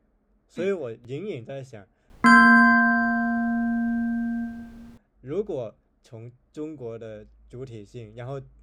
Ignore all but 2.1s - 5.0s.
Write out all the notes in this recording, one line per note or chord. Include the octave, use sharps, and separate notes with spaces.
A#3 G6